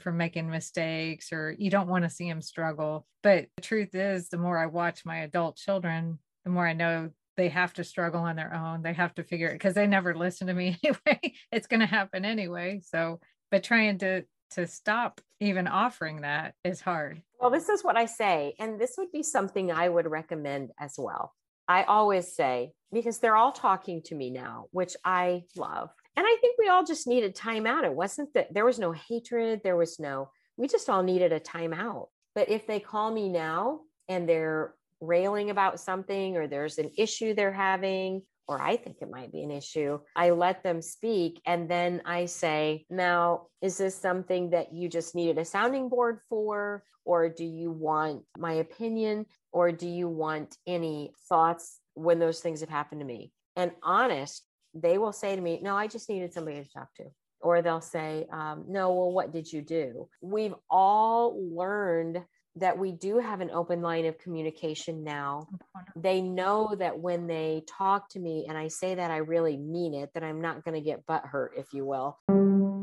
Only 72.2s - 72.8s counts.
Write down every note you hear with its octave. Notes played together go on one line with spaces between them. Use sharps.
G3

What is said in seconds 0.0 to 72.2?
from making mistakes or you don't want to see them struggle but the truth is the more I watch my adult children the more I know they have to struggle on their own. They have to figure it because they never listen to me anyway. it's going to happen anyway. So, but trying to to stop even offering that is hard. Well, this is what I say, and this would be something I would recommend as well. I always say because they're all talking to me now, which I love. And I think we all just needed time out. It wasn't that there was no hatred, there was no we just all needed a time out. But if they call me now and they're railing about something or there's an issue they're having or I think it might be an issue, I let them speak. And then I say, now, is this something that you just needed a sounding board for? Or do you want my opinion? Or do you want any thoughts when those things have happened to me? And honest, they will say to me, no, I just needed somebody to talk to. Or they'll say, um, no, well, what did you do? We've all learned that we do have an open line of communication now. They know that when they talk to me and I say that I really mean it, that I'm not going to get butt hurt, if you will.